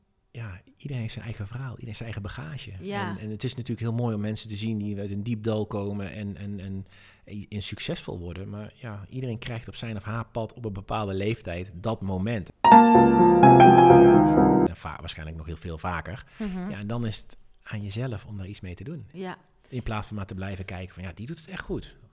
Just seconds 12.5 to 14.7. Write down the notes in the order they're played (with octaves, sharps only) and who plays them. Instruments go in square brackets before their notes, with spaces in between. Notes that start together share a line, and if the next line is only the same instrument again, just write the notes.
[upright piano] A#5
A#3 A5
C#2
F3
C3 G#5
G5
F3
G#5
C#2
D#3
C2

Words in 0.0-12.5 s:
ja, iedereen heeft zijn eigen verhaal, iedereen heeft zijn eigen bagage. Ja. En, en het is natuurlijk heel mooi om mensen te zien die uit een diep dal komen en, en, en, en succesvol worden. Maar ja, iedereen krijgt op zijn of haar pad op een bepaalde leeftijd dat moment.